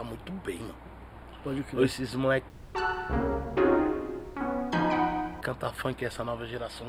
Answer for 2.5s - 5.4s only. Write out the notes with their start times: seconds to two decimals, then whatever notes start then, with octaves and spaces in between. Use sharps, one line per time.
2.75 F#4 A5 E6 F#6
3.09 C2 C#3 A#3
3.57 C4 C#4 D#4 F4 F#4 G#4
4.36 B3 C#4
4.72 F3 D#4 G#5 B5 G6
4.90 D#4 F#5 B5 D7